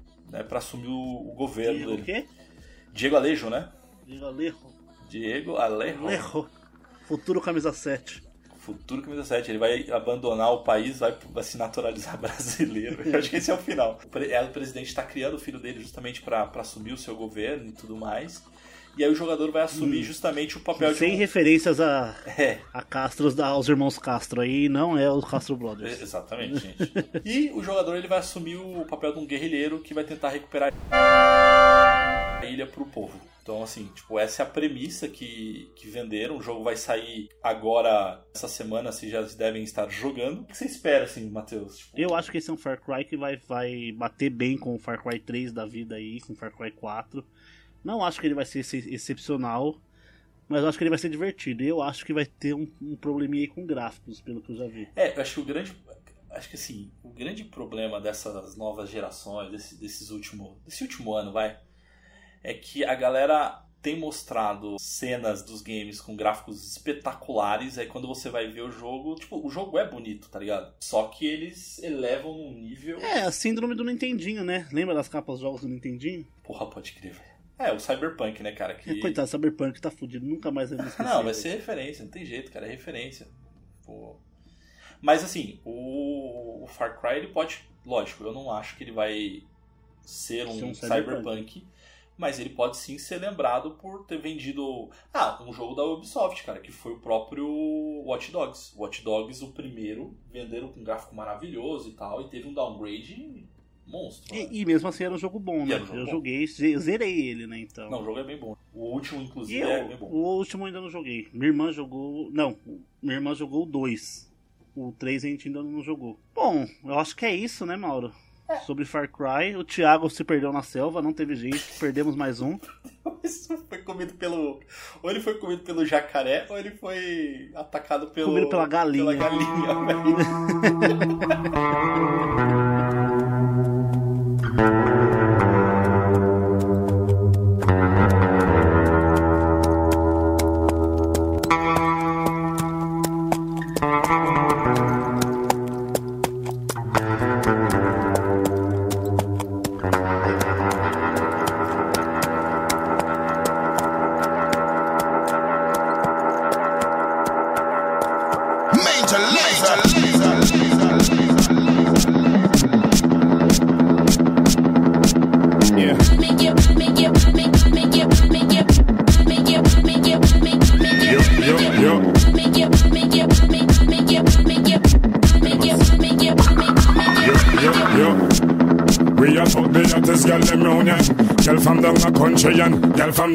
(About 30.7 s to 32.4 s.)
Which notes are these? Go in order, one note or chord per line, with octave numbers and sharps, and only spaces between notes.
C4 D5 F5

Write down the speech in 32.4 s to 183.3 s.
a ilha pro povo. Então, assim, tipo, essa é a premissa que, que venderam. O jogo vai sair agora, essa semana, vocês já devem estar jogando. O que você espera, assim, Matheus? Tipo, Eu acho que esse é um Far Cry que vai, vai bater bem com o Far Cry 3 da vida aí, com o Far Cry 4. Não acho que ele vai ser ex- excepcional, mas eu acho que ele vai ser divertido. E eu acho que vai ter um, um probleminha aí com gráficos, pelo que eu já vi. É, eu acho que o grande. Acho que assim, o grande problema dessas novas gerações, desse, desses último, desse último ano, vai, é que a galera tem mostrado cenas dos games com gráficos espetaculares, aí quando você vai ver o jogo, tipo, o jogo é bonito, tá ligado? Só que eles elevam num nível. É, a síndrome do Nintendinho, né? Lembra das capas dos jogos do Nintendinho? Porra, pode crer, velho. É, o Cyberpunk, né, cara? Que... Coitado, Cyberpunk tá fudido, nunca mais vai me esquecer. Não, vai ser referência, não tem jeito, cara, é referência. Pô. Mas assim, o, o Far Cry ele pode. Lógico, eu não acho que ele vai ser um, Ser um cyberpunk. cyberpunk. mas ele pode sim ser lembrado por ter vendido. Ah, um jogo da Ubisoft, cara, que foi o próprio Watch Dogs. Watch Dogs, o primeiro, venderam com um gráfico maravilhoso e tal, e teve um downgrade monstro. né? E, e mesmo assim era um jogo bom, E né? um jogo eu bom. joguei, ze- zerei ele, né? Então. Não, o jogo é bem bom. O último, E inclusive, eu, é bem bom. o último eu ainda não joguei. Minha irmã jogou. Não, minha irmã jogou o 2. O 3 a gente ainda não jogou. Bom, eu acho que é isso, né, Mauro? Sobre Far Cry. O Thiago se perdeu na selva, não teve jeito. Perdemos mais um. Isso foi comido pelo. Ou ele foi comido pelo jacaré, ou ele foi atacado pelo. Comido pela galinha. Pela galinha, velho.